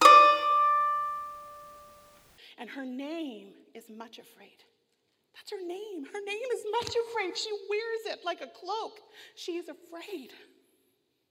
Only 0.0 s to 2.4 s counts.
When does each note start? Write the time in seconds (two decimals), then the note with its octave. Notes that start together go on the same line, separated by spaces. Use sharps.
0.01 D5 D#6